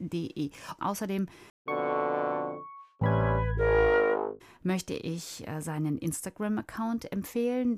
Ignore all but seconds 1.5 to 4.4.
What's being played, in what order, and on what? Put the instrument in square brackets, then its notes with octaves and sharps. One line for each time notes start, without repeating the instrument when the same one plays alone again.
[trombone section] F2 B2 D3 [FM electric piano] C#6
[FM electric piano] A1 B5 G#6 [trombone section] C3 G3 C#4 [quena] B4
[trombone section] G#1 [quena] A#4